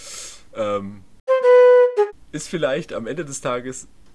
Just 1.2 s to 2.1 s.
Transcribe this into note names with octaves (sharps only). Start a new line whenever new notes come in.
C5
B4
G#4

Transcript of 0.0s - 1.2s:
ähm,